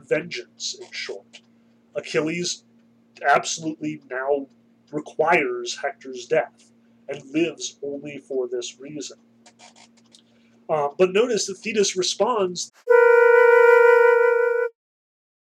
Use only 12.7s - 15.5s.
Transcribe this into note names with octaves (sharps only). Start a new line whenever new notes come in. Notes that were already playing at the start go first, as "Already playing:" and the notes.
A#4 B4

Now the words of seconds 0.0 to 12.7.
vengeance, in short. Achilles absolutely now requires Hector's death and lives only for this reason. Um, but notice that Thetis responds,